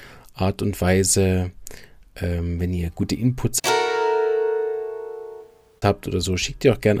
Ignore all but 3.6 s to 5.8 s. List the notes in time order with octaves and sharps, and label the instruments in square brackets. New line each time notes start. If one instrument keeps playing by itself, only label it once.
[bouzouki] E4 F#4 A4 A#4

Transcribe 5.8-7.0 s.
habt oder so, schickt ihr auch gern